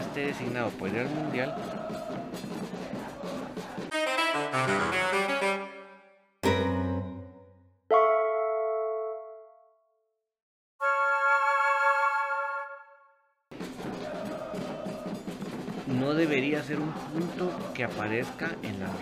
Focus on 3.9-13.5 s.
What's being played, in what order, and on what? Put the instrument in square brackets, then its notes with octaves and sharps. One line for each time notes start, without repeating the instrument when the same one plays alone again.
[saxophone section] D#4
C4
E4
D3
C3
G2
E2
F#3
G3
C#4
G3
[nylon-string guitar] F#2 C4 A#4 B4
[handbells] A4 E5 F5 C#6
[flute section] C#5 A5 C#6 F6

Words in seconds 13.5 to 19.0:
no debería ser un punto que aparezca en las